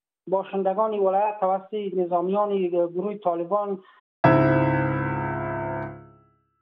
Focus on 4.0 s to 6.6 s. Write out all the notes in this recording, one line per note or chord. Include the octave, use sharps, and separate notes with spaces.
C#2 G#2 C4 E4 E5 G#6